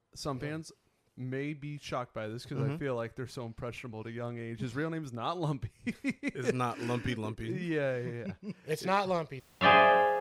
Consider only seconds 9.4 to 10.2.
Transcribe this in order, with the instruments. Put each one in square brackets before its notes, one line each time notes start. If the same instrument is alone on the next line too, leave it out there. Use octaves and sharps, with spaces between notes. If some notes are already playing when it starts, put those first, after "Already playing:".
[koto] G#4 C5 D5 E5 F5